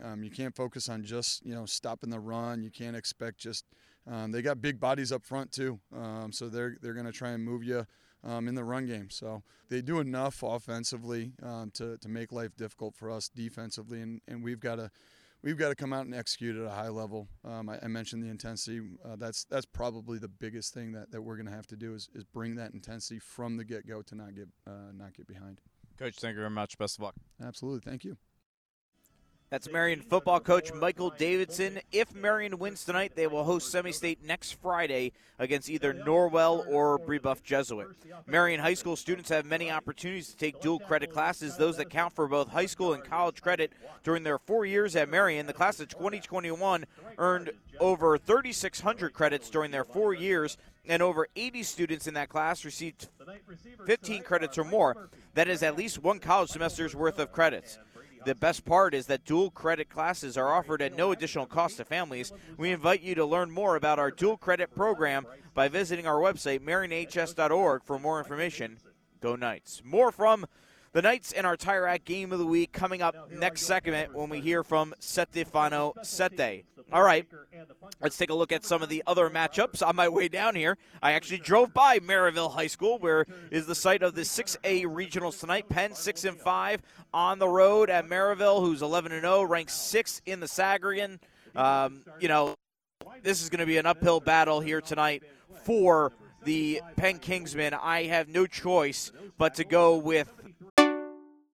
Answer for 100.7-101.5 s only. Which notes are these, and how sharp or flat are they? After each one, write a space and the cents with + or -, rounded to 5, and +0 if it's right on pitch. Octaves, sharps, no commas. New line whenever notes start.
D4 +10 F#4 +0 D5 +0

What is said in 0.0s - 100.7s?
Um, you can't focus on just you know stopping the run. You can't expect just. Um, they got big bodies up front too, um, so they're they're going to try and move you um, in the run game. So they do enough offensively um, to to make life difficult for us defensively, and, and we've got to we've got to come out and execute at a high level. Um, I, I, mentioned the intensity. Uh, that's that's probably the biggest thing that, that we're going to have to do is, is bring that intensity from the get go to not get uh, not get behind. Coach, thank you very much. Best of luck. Absolutely. Thank you. That's Marian football coach Michael Davidson. If Marian wins tonight, they will host Semi State next Friday against either Norwell or Brebeuf Jesuit. Marian high school students have many opportunities to take dual credit classes, those that count for both high school and college credit. During their four years at Marian, the class of 2021 earned over 3,600 credits during their four years, and over 80 students in that class received 15 credits or more. That is at least one college semester's worth of credits. The best part is that dual credit classes are offered at no additional cost to families. We invite you to learn more about our dual credit program by visiting our website, marianhs.org, for more information. Go Knights. More from the Knights and our Tire Rack game of the week coming up next segment when we hear from Setefano Sete. All right, let's take a look at some of the other matchups. On my way down here, I actually drove by Maryville High School, where is the site of the 6A regionals tonight. Penn six and five on the road at Maryville, who's 11 and 0, ranked sixth in the Sagarin um, you know, this is going to be an uphill battle here tonight for the Penn Kingsmen. I have no choice but to go with